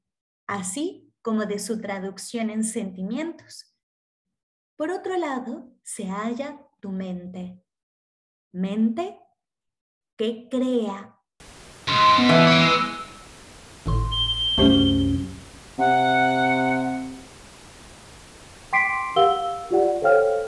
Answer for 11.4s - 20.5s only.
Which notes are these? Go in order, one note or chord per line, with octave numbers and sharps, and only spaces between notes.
C#2 G#2 C6
B3
E3
C#5 G5
G#3 E6
G#1 A2 C6
G7
C2 F#2 A3 C#4 G4 C5
C3 F#5
G5 C6 D6 B6 C7 D7
G4 A#4 F5 F#5 E6 G7
F4 G4 D5 F#5
A4 C5 C#5 F5 G5 F6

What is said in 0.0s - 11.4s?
así como de su traducción en sentimientos. Por otro lado, se halla tu mente, mente que crea